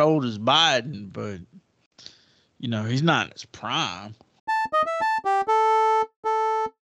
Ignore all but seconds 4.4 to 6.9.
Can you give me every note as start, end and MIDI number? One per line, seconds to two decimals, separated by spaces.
4.48 4.65 81
4.73 4.82 75
4.86 5.01 76
5.01 5.18 81
5.25 5.41 67
5.48 6.02 69
6.25 6.66 69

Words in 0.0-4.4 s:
old as biden but you know he's not in his prime